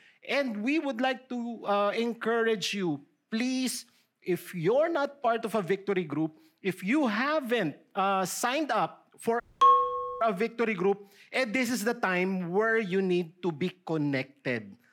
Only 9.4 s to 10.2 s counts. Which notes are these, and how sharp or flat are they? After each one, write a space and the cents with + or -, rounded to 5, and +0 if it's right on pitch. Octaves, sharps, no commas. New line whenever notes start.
B4 +5 C#6 -35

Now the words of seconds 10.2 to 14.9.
a victory group, eh this is the time where you need to be connected.